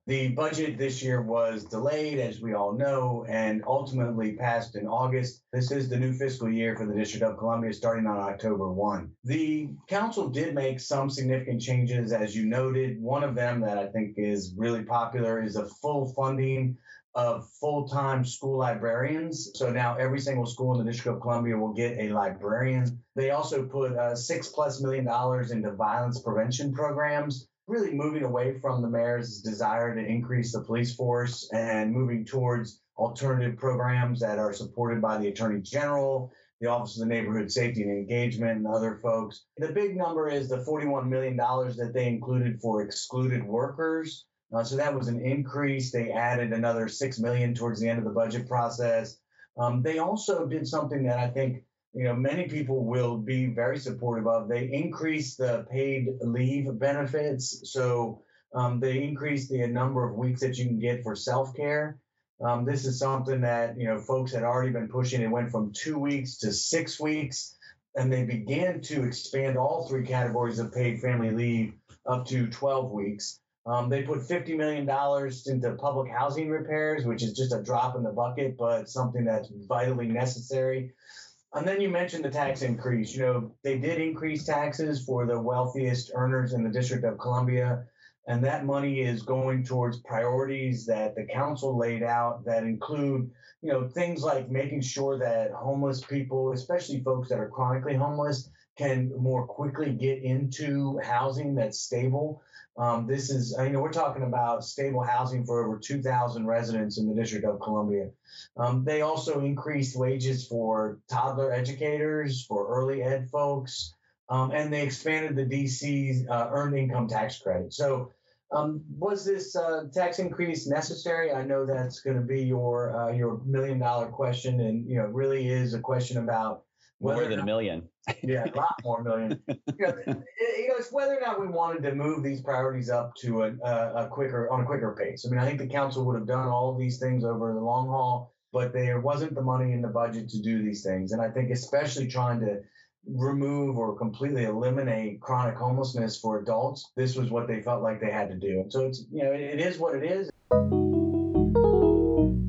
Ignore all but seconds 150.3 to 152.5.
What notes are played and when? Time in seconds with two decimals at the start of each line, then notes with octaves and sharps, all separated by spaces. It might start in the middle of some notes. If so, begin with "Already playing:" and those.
150.51 F#2 C#3 G#3 B4 D#5
150.72 D#4 F#4
150.93 E4
151.14 E4
151.35 G#1 F#2 E3 G#3 D#4 F#4
151.55 A#4
151.64 G#4
151.73 F#4
151.82 E4 G#4
152.17 B1 A#2 F#3 D#4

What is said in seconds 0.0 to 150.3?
The budget this year was delayed, as we all know, and ultimately passed in August. This is the new fiscal year for the District of Columbia starting on October 1. The council did make some significant changes, as you noted. One of them that I think is really popular is a full funding of full time school librarians. So now every single school in the District of Columbia will get a librarian. They also put uh, six plus million dollars into violence prevention programs, really moving away from the mayor's desire to increase the police force and moving towards alternative programs that are supported by the Attorney General, the Office of the Neighborhood Safety and Engagement, and other folks. The big number is the $41 million that they included for excluded workers. Uh, so that was an increase. They added another six million towards the end of the budget process. Um, they also did something that I think you know many people will be very supportive of. They increased the paid leave benefits. So um, they increased the number of weeks that you can get for self care. Um, this is something that you know folks had already been pushing. It went from two weeks to six weeks, and they began to expand all three categories of paid family leave up to 12 weeks. Um, they put $50 million into public housing repairs, which is just a drop in the bucket, but something that's vitally necessary. And then you mentioned the tax increase. You know, they did increase taxes for the wealthiest earners in the District of Columbia. And that money is going towards priorities that the council laid out that include, you know, things like making sure that homeless people, especially folks that are chronically homeless, can more quickly get into housing that's stable. Um, this is, you know, we're talking about stable housing for over 2,000 residents in the District of Columbia. Um, they also increased wages for toddler educators, for early ed folks, um, and they expanded the DC uh, earned income tax credit. So, um, was this uh, tax increase necessary? I know that's going to be your uh, your million dollar question, and you know, really is a question about more than a million. yeah, a lot more million. you, know, it, you know, it's whether or not we wanted to move these priorities up to a, a, a, quicker on a quicker pace. I mean, I think the council would have done all of these things over the long haul, but there wasn't the money in the budget to do these things. And I think especially trying to remove or completely eliminate chronic homelessness for adults, this was what they felt like they had to do. So it's you know it, it is what it is.